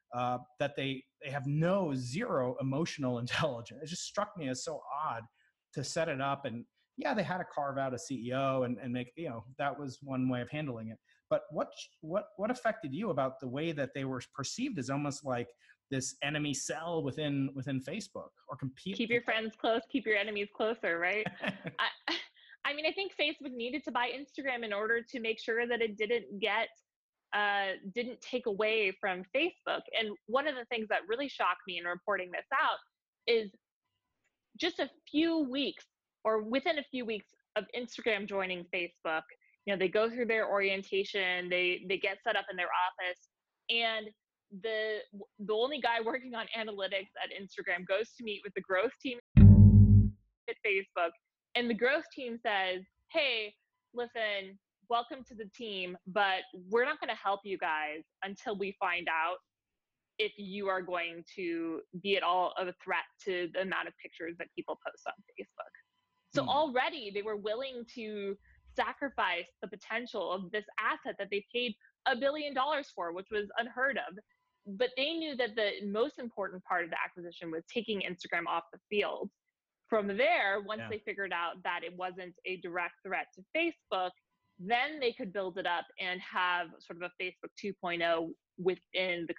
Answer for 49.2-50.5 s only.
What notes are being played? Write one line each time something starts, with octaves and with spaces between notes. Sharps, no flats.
G#1 G2